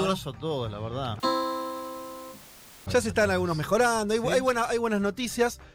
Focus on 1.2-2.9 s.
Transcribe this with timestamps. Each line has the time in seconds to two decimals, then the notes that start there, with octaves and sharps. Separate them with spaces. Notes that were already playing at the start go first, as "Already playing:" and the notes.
1.23 C4 E4